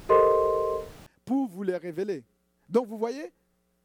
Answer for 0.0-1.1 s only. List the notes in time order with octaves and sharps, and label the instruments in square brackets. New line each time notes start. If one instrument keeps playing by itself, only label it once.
[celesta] G4 A4 A#4 C5 D#5 C6